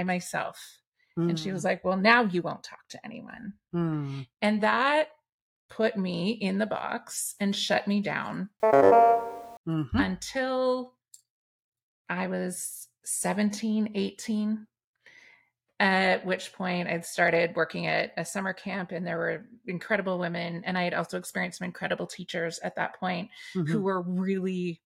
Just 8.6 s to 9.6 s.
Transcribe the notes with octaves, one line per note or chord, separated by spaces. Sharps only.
A3
C#3
G2
A#3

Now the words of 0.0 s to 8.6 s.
myself. And she was mm. like, Well, now you won't talk to anyone. Mm. And that put me in the box and shut me down